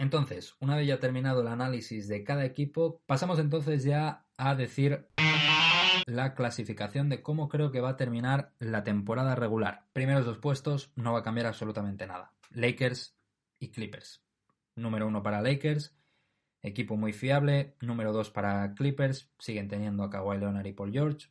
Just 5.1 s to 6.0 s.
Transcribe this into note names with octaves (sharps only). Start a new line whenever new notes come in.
D#3
D3
D#3
E3
F3
F#3